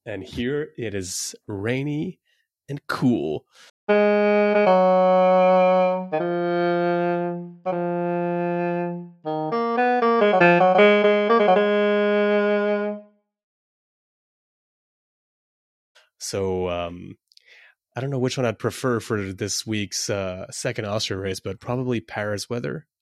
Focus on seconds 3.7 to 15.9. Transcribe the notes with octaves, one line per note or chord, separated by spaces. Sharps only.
G#3
G#3
F#3
D#3
F3
F#3
F3
D#3
A#3
B3
A#3
G#3
F#3
F3
F#3
F#3
G#3
G#3
A#3
G#3
F#3
G#3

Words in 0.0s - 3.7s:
And here it is rainy and cool.